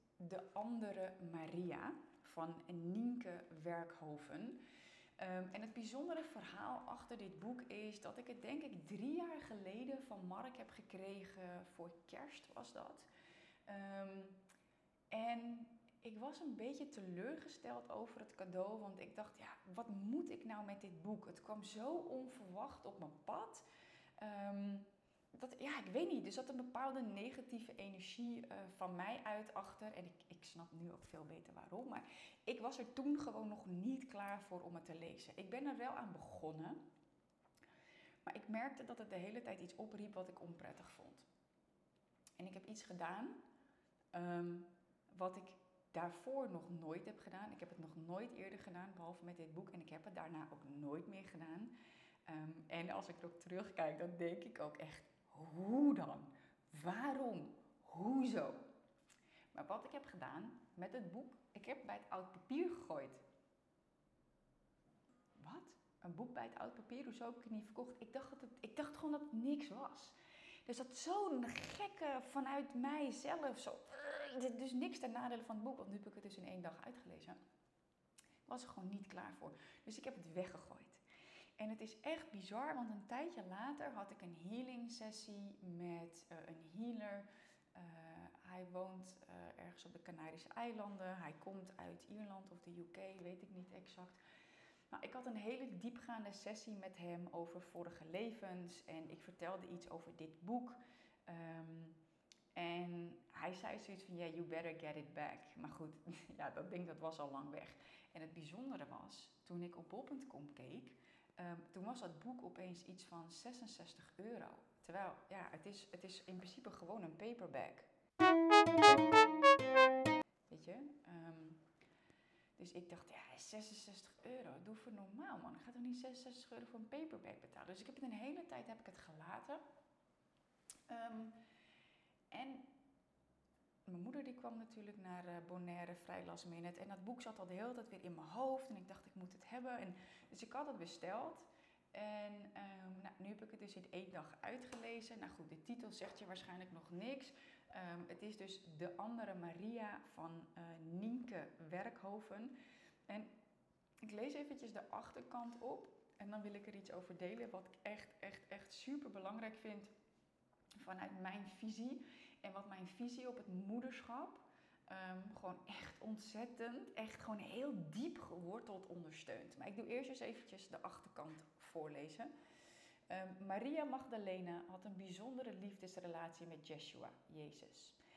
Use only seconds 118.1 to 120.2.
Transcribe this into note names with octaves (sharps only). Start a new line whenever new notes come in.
E4 F#4
G#4
E4
D#4 G#4
C#4
D#4
D#4 A4
C#5
C4
C5
D#4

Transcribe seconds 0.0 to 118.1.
De Andere Maria van Nienke Werkhoven. Um, en het bijzondere verhaal achter dit boek is dat ik het denk ik drie jaar geleden van Mark heb gekregen. Voor kerst was dat. Um, en ik was een beetje teleurgesteld over het cadeau. Want ik dacht, ja, wat moet ik nou met dit boek? Het kwam zo onverwacht op mijn pad. Um, dat, ja, ik weet niet. Er zat een bepaalde negatieve energie uh, van mij uit achter. En ik, ik snap nu ook veel beter waarom. Maar ik was er toen gewoon nog niet klaar voor om het te lezen. Ik ben er wel aan begonnen. Maar ik merkte dat het de hele tijd iets opriep wat ik onprettig vond. En ik heb iets gedaan um, wat ik daarvoor nog nooit heb gedaan. Ik heb het nog nooit eerder gedaan, behalve met dit boek. En ik heb het daarna ook nooit meer gedaan. Um, en als ik erop terugkijk, dan denk ik ook echt, hoe dan? Waarom? Hoezo? Maar wat ik heb gedaan met het boek, ik heb bij het oud papier gegooid. Wat? Een boek bij het oud papier? Hoezo heb ik het niet verkocht? Ik dacht, dat ik dacht gewoon dat het niks was. Dus dat zo'n gekke vanuit mijzelf, zo, uh, dus niks ten nadele van het boek, want nu heb ik het dus in één dag uitgelezen. Ik was er gewoon niet klaar voor. Dus ik heb het weggegooid. En het is echt bizar, want een tijdje later had ik een healing sessie met uh, een healer. Uh, hij woont uh, ergens op de Canarische eilanden. Hij komt uit Ierland of de UK, weet ik niet exact. Nou, ik had een hele diepgaande sessie met hem over vorige levens en ik vertelde iets over dit boek. Um, en hij zei zoiets van, yeah, you better get it back. Maar goed, ja, dat ding dat was al lang weg. En het bijzondere was, toen ik op bol.com keek, um, toen was dat boek opeens iets van 66 euro. Terwijl, ja, het is, het is in principe gewoon een paperback,